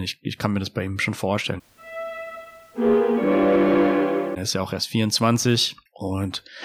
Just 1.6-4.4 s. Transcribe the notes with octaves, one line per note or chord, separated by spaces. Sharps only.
E5
A#3 B3 F4 G4 G#4
E3 G3 D4 F4 G4 C#5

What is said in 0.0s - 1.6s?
Ich, ich kann mir das bei ihm schon vorstellen.